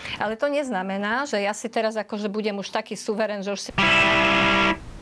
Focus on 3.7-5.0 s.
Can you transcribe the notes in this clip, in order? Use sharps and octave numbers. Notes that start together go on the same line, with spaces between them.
G3 E4